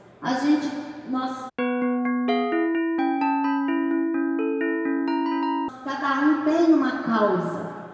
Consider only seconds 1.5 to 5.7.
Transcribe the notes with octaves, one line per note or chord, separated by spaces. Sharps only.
B3 B4
B3
B3
G#4 F5
E4
E4
C#4 G5
C#4 A5
C#4 B5
E4
E4
C#4
A4
E4
C#4
E4 A#5
B5
C#4
A#5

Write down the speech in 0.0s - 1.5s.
A gente, nós,